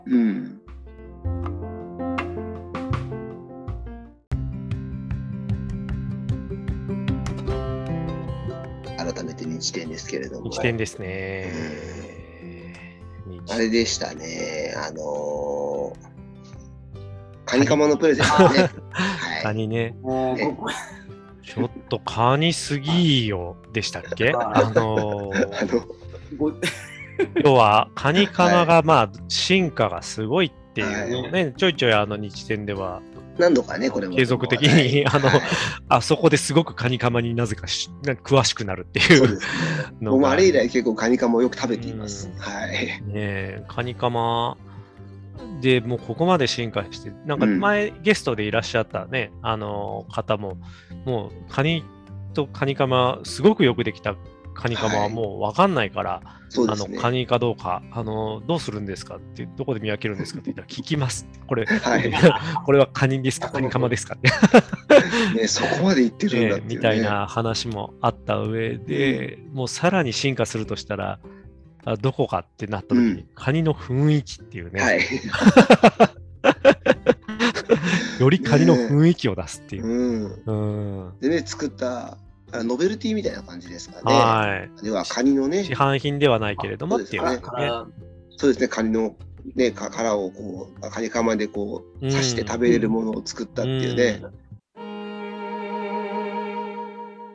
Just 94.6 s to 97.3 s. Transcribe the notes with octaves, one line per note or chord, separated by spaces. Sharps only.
G#3 A#4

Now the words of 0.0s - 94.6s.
うん。日展ですけれども。一点ですね。あれでしたね。あのーカニカマのプレゼントね。はい。カニね。い。もう、ねちょっとカニすぎよでしたっけ？あのー あの、ご要はカニカマがまあ進化がすごいっていうのをはね、ちょいちょいあの日展では何度かね、これも。継続的に あのはいあそこですごくカニカマになぜかしなんか詳しくなるっていうそうですね。僕もあれ以来結構カニカマをよく食べていますうん。はい。ねえカニカマでもうここまで進化して、なんかうん前ゲストでいらっしゃったね、あの方も、もうカニとカニカマ、すごくよくできたカニカマはもう分かんないから、あそうですね。のカニかどうか、あのどうするんですかって、どこで見分けるんですかって言ったら、 聞きます。これ、はいこれはカニですか、カニカマですかって、ね、そこまで言ってるんだっていう、ねみたい。な話もあった上で、もうさらに進化するとしたら、あどこかってなった時に、うんカニの雰囲気っていうね、はい。よりカニの雰囲気を出すっていう。うん。うんでね、作ったあノベルティみたいな感じですかね。はい。では、カニのね市、販品ではないけれどもそうですねっていうね。そうですね、カニの、ね、か殻をこう、カニカマでこう、うん刺して食べれるものを作ったっていうね。